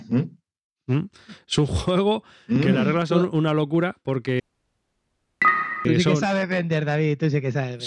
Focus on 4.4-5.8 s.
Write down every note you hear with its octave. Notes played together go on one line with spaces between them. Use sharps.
D#6 A#6 B6